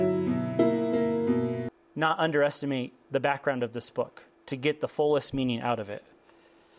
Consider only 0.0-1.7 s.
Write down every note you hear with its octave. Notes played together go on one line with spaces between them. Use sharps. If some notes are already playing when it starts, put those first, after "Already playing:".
Already playing: F#3 E4
B2
A#3 E4
A#3
B2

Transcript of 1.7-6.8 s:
not underestimate the background of this book to get the fullest meaning out of it.